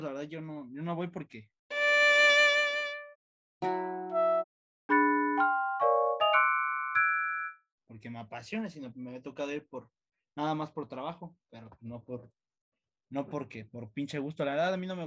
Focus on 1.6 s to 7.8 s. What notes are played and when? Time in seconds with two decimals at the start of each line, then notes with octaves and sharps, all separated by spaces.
1.75 D5
3.62 F#3 E4 F#4
4.13 E5
4.89 D4 G#4 B5 F#6 A6 C#7
5.38 G5 C6 F6
5.80 A#4 C#5 D5 F5 G#5 C#6
6.20 D#5 E5 G#5 D#6 F7
6.33 C6 D6 E6 F#6 C#7 D7
6.95 E6 F#6 G#6 D7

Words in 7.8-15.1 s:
porque me apasiona, sino que me ha tocado ir por, nada más por trabajo, pero no por, no porque, por pinche gusto. La verdad, a mí no me